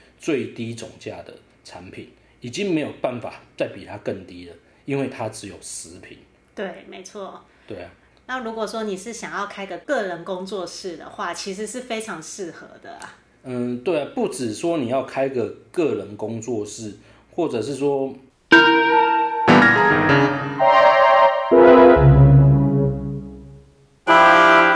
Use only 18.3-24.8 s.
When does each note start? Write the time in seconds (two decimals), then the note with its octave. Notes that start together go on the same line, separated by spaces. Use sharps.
18.52 E4 A#4 G6
18.92 A5
19.47 A#2 D3 E3 G3 B3
19.62 F6 G#6 A#6
19.76 G#4 A#5
19.90 G1 D#3
20.09 C#3 D4
20.58 C#5 D5 E5 G5 A#5 C6
21.51 C4 F4 G#4 A#4 B4 E5
21.96 C2 C#3
24.08 F3 D4 E4 G4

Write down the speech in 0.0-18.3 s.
最低总价的产品，已经没有办法再比它更低了，因为它只有十坪。对，没错。对啊。那如果说你是想要开个个人工作室的话，其实是非常适合的啊。嗯，对啊，不止说你要开个个人工作室，或者是说